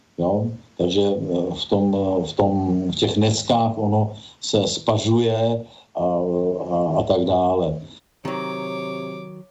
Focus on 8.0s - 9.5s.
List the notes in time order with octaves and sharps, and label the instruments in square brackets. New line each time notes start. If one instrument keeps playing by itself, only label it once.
[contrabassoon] C3 [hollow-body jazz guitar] D#3 F#3 [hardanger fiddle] C#5 D6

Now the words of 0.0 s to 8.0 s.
Jo? Takže v, tom, v, tom, v těch neckách ono se spažuje a, a, a tak dále.